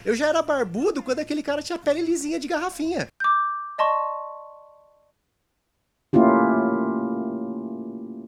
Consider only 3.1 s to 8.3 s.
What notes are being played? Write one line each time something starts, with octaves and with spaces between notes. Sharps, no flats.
D6 G6
D5 D#5 A5 C6 C#6
A3 A#3 C#4 E4 F4 G4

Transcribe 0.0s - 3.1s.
Eu já era barbudo quando aquele cara tinha pele lisinha de garrafinha.